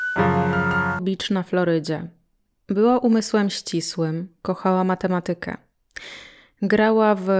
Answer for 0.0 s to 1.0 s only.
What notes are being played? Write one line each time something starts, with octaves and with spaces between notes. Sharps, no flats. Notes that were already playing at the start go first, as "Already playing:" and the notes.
Already playing: F#6
F#2 C#3 F3
F6
F6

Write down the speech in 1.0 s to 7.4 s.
Beach na Florydzie. Była umysłem ścisłym, kochała matematykę. Grała w